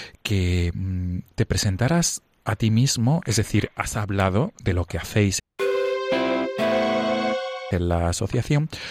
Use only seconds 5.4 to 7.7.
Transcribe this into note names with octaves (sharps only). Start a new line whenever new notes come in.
G4 B4 C5
C4 E4 F4
A3 B3 E4 C5 E5 F#5 C#6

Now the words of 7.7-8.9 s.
en la asociación,